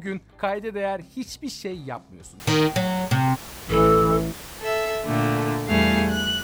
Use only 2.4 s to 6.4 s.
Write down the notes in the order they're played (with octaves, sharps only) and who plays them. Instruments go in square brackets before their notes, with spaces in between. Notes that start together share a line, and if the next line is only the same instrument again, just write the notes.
[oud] D#3
F#3
C3
[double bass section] A1 E3 [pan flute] A4
[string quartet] A4 E5
A#2 D3 A3
E2 G3 A3 G#4 F5
F#6